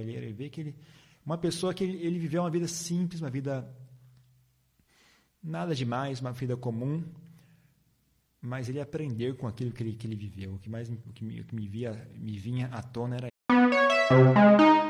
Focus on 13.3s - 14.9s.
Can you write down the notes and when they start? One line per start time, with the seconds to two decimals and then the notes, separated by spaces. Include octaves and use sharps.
13.49 B3
13.72 C#5
13.90 E5
14.10 C3
14.36 G#3
14.59 D#4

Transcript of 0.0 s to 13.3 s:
Ele, ele vê que ele, uma pessoa que ele, ele viveu uma vida simples, uma vida nada demais, uma vida comum, mas ele aprendeu com aquilo que ele, que ele viveu. O que mais o que me, o que me, via, me vinha à tona era